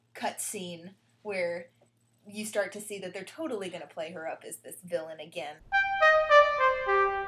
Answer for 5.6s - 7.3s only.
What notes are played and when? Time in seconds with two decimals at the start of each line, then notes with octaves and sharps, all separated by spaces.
5.73 G5
6.02 D#5
6.31 D5
6.59 C5
6.88 G4